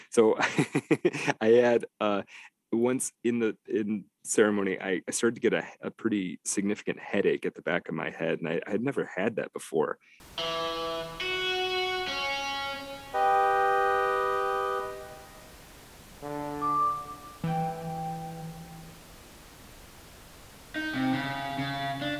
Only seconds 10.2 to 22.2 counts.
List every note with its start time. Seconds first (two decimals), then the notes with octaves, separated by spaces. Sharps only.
10.39 E3
11.21 F#4
12.07 C#4
13.14 G4 B4 D#5 G5
16.22 D3
16.62 D6
17.44 E3 G5
20.76 D#4
20.93 C3
21.14 C#3
21.59 C#3
22.01 D4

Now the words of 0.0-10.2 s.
So i had uh once in the in ceremony i, started to get a, a pretty significant headache at the back of my head and I, I had never had that before.